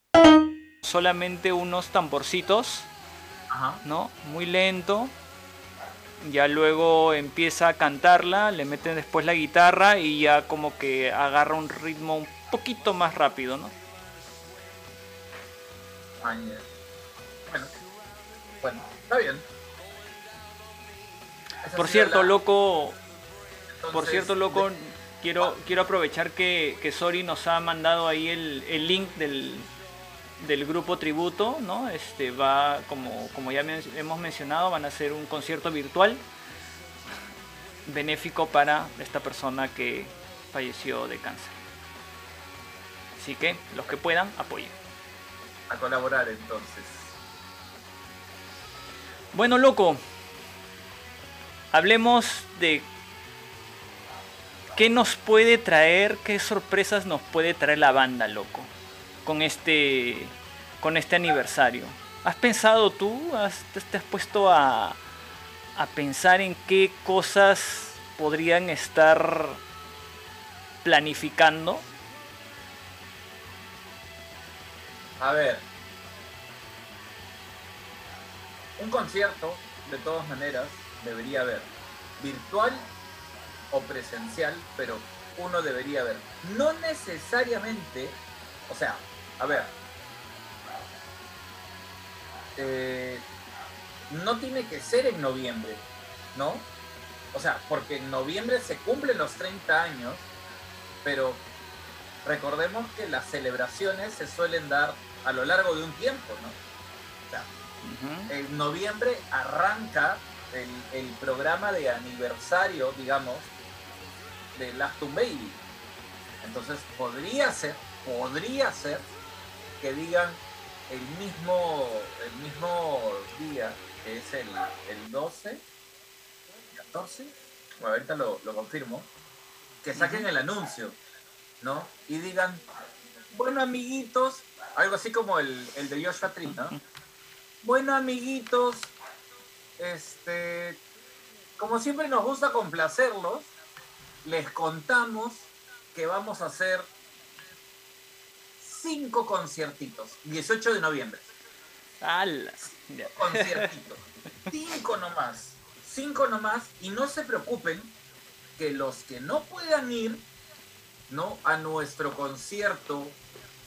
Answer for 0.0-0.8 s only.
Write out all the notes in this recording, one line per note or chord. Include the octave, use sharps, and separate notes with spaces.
E4
D#4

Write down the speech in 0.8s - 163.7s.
solamente unos tamborcitos, Ajá. ¿no? Muy lento. Ya luego empieza a cantarla, le meten después la guitarra y ya como que agarra un ritmo un poquito más rápido, ¿no? Añe. Bueno, bueno, está bien. Esa Por cierto, la- loco, por cierto, loco, de- quiero, quiero aprovechar que, que Sori nos ha mandado ahí el, el link del, del grupo tributo, ¿no? Este va, como, como ya men- hemos mencionado, van a hacer un concierto virtual benéfico para esta persona que falleció de cáncer. Así que los que puedan, apoyen. a colaborar entonces. Bueno, loco, hablemos de qué nos puede traer, qué sorpresas nos puede traer la banda, loco, con este, con este aniversario. ¿Has pensado tú, has- te, has puesto a, a pensar en qué cosas podrían estar planificando? A ver. Un concierto, de todas maneras, debería haber. Virtual o presencial, pero uno debería haber. No necesariamente, o sea, a ver. eh, no tiene que ser en noviembre, ¿no? O sea, porque en noviembre se cumplen los 30 años, pero recordemos que las celebraciones se suelen dar a lo largo de un tiempo, ¿no? O sea, en noviembre arranca el, el programa de aniversario, digamos, de Last to Baby. Entonces podría ser, podría ser que digan el mismo, el mismo día, que es el, el 12, 14, bueno, ahorita lo, lo confirmo, que saquen el anuncio, ¿no? Y digan, bueno amiguitos, algo así como el, el de Joshua Tree, ¿no? Bueno amiguitos, este, como siempre nos gusta complacerlos, les contamos que vamos a hacer cinco conciertitos, 18 de noviembre, ¡Hala! Conciertitos. Cinco nomás. Cinco nomás. Y no se preocupen que los que no puedan ir ¿no? a nuestro concierto